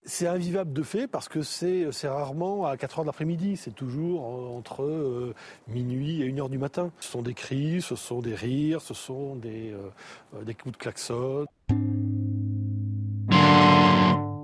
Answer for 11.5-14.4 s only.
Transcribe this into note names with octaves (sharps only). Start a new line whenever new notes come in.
G#2 C4 D4
D3 F#3 A#3 C6